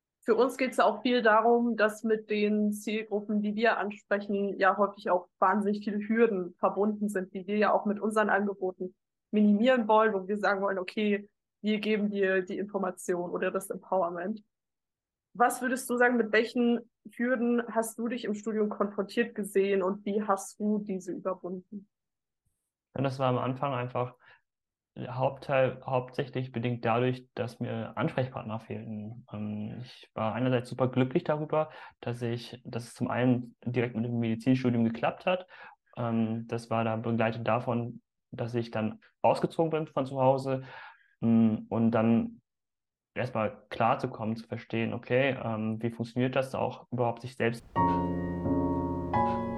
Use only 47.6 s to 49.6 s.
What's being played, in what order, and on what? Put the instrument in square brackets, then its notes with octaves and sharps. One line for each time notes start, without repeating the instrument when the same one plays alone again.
[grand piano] F2 C#3 F3 A#5 C#6
F2 C#3 F3
A#2 F#3 G#5 B5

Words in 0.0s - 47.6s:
Für uns geht es ja auch viel darum, dass mit den Zielgruppen, die wir ansprechen, ja häufig auch wahnsinnig viele Hürden verbunden sind, die wir ja auch mit unseren Angeboten minimieren wollen, wo wir sagen wollen, okay, wir geben dir die Information oder das Empowerment. Was würdest du sagen, mit welchen Hürden hast du dich im Studium konfrontiert gesehen und wie hast du diese überwunden? Ja, das war am Anfang einfach Hauptteil hauptsächlich bedingt dadurch, dass mir Ansprechpartner fehlten. Ähm, ich war einerseits super glücklich darüber, dass ich, dass es zum einen direkt mit dem Medizinstudium geklappt hat. Ähm, das war dann begleitet davon, dass ich dann ausgezogen bin von zu Hause mm, und dann erstmal klar zu kommen, zu verstehen, okay, ähm, wie funktioniert das auch überhaupt, sich selbst